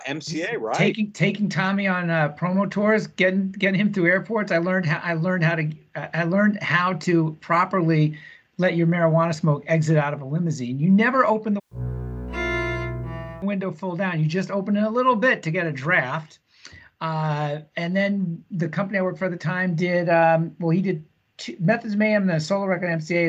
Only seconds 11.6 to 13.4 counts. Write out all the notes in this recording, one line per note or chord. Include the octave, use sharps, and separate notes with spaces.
B1 B2
E4 F4
E3